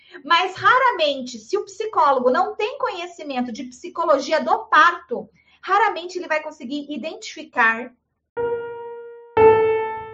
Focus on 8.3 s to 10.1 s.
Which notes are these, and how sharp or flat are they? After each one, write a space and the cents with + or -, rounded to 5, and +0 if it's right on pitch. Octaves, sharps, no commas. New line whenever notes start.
A#4 +15
A4 +5